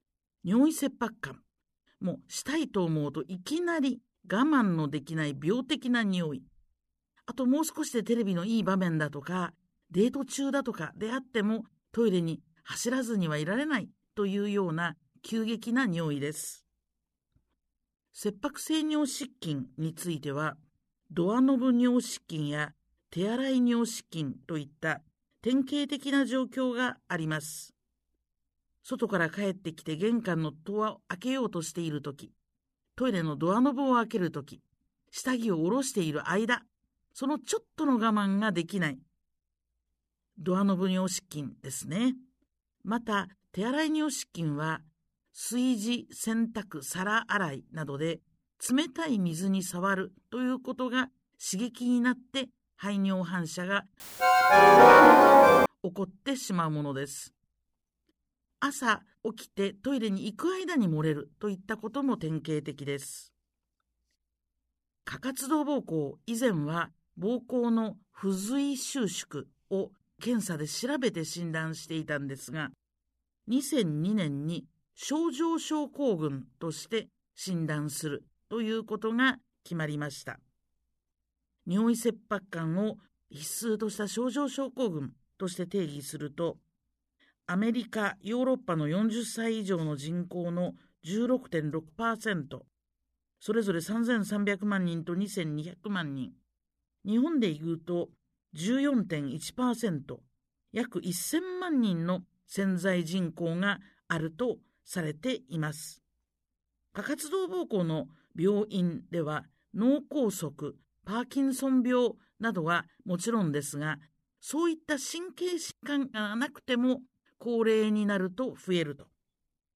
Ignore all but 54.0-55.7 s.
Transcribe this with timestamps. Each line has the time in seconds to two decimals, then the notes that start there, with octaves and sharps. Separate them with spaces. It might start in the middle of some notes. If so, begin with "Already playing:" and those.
54.21 C5 F#5 F6
54.51 E2 G3 D5 G#5
54.77 C4 C#4 D#4 F#4 A#4 B4
55.00 A#3 D4 F4
55.16 C#3 G#3 C#4
55.42 E2 G2 E3 C5 D6